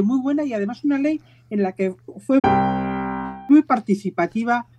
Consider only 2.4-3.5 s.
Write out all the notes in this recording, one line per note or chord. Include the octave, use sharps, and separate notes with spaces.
C2 C3 G3 G5